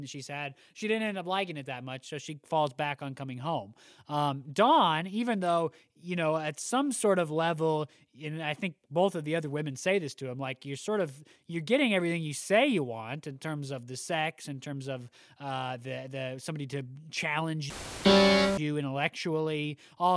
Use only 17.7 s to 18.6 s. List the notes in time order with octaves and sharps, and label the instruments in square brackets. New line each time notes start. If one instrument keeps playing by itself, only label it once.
[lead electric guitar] F#3 C#4 [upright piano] G3